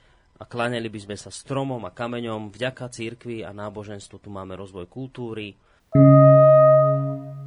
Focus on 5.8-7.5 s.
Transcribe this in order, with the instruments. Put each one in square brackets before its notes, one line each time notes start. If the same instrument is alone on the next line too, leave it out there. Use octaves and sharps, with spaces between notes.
[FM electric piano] C#3 [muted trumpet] D#5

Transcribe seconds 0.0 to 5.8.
a kláňali by sme sa stromom a kameňom. Vďaka církvi a náboženstvu tu máme rozvoj kultúry,